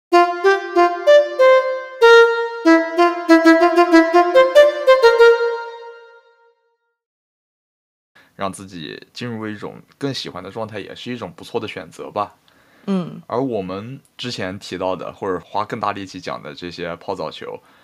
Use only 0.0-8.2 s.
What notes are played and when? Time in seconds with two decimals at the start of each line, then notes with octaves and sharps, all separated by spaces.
0.12 F4
0.44 G4
0.75 F4
1.07 D5
1.39 C5
2.01 A#4
2.65 E4
2.97 F4
3.29 E4
3.45 E4
3.60 F4
3.76 F4
3.92 E4
4.13 F4
4.34 C5
4.55 D5
4.87 C5
5.03 A#4
5.19 A#4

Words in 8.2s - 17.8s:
让自己进入一种更喜欢的状态，也是一种不错的选择吧。嗯。而我们之前提到的，或者花更大力气讲的这些泡澡球，